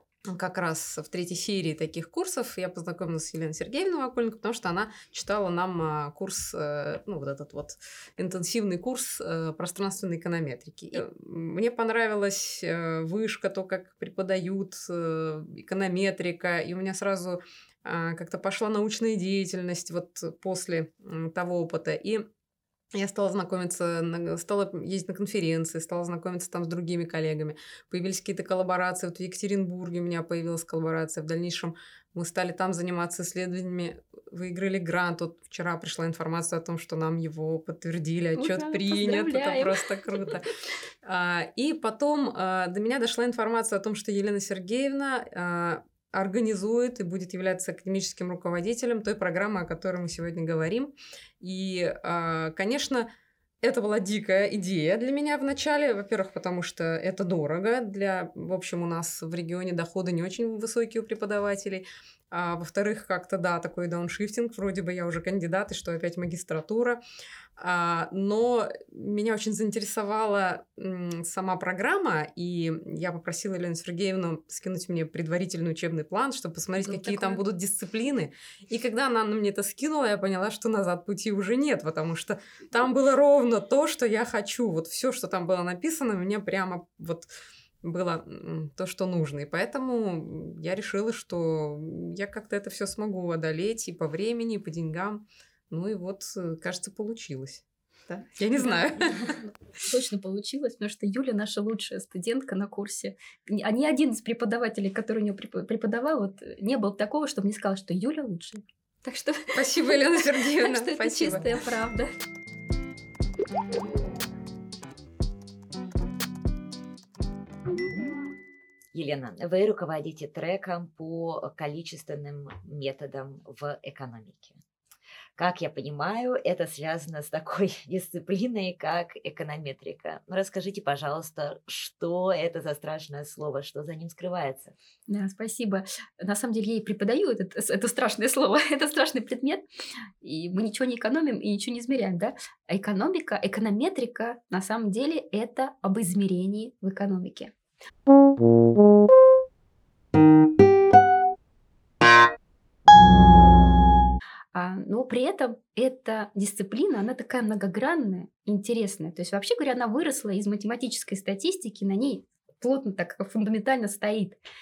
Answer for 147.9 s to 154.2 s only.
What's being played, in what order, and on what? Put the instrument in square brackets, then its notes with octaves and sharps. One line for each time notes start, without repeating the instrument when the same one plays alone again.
[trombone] C#4
A#2
G#3
C5
[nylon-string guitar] D#3
G4
F#5
[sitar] A#2
[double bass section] B1 F2 [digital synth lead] G#5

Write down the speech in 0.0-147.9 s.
как раз в третьей серии таких курсов я познакомилась с Еленой Сергеевной Вакуленко, потому что она читала нам а, курс, э, ну, вот этот вот интенсивный курс э, пространственной эконометрики. И мне понравилась э, вышка, то, как преподают эконометрика, и у меня сразу а, как-то пошла научная деятельность вот после того опыта. И я стала знакомиться, стала ездить на конференции, стала знакомиться там с другими коллегами. Появились какие-то коллаборации. Вот в Екатеринбурге у меня появилась коллаборация. В дальнейшем мы стали там заниматься исследованиями, выиграли грант. Вот вчера пришла информация о том, что нам его подтвердили, отчет Ура, принят. Это просто круто. А, и потом а, до меня дошла информация о том, что Елена Сергеевна а, организует и будет являться академическим руководителем той программы, о которой мы сегодня говорим. И, а, конечно, это была дикая идея для меня вначале. Во-первых, потому что это дорого. Для, в общем, у нас в регионе доходы не очень высокие у преподавателей. А, во-вторых, как-то, да, такой дауншифтинг. Вроде бы я уже кандидат, и что опять магистратура. А, но меня очень заинтересовала сама программа, и я попросила Елену Сергеевну скинуть мне предварительный учебный план, чтобы посмотреть, Был какие такое. там будут дисциплины. И когда она мне это скинула, я поняла, что назад пути уже нет, потому что там было ровно то, что я хочу. Вот все, что там было написано, мне прямо вот было то, что нужно. И поэтому я решила, что я как-то это все смогу одолеть и по времени, и по деньгам. Ну и вот, э, кажется, получилось. Да? Я не знаю. Точно получилось, потому что Юля наша лучшая студентка на курсе. А ни один из преподавателей, который у нее преподавал, вот, не был такого, чтобы мне сказал, что Юля лучшая. Так что... Спасибо, Елена Сергеевна. Так что это чистая правда. Елена, вы руководите треком по количественным методам в экономике. Как я понимаю, это связано с такой дисциплиной, как эконометрика. Ну, расскажите, пожалуйста, что это за страшное слово, что за ним скрывается? Да, спасибо. На самом деле я и преподаю этот, это страшное слово, это страшный предмет, и мы ничего не экономим и ничего не измеряем, да? Экономика, эконометрика на самом деле это об измерении в экономике.